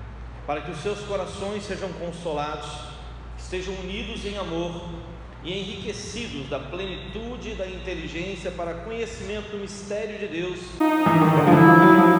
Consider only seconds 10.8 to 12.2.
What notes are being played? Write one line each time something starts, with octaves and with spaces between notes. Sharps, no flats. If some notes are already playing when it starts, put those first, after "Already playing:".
Already playing: F3 D#4
E3
D#3
D3
F3
E3 E4
F3
F#3
F3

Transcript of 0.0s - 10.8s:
para que os seus corações sejam consolados estejam unidos em amor e enriquecidos da plenitude da inteligência para conhecimento do mistério de Deus